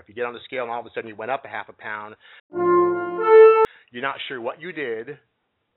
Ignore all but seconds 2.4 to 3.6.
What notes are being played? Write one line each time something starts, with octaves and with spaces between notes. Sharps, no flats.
A2 F3 A3 D4 F4
F4
A4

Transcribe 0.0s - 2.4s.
If you get on the scale and all of a sudden you went up a half a pound,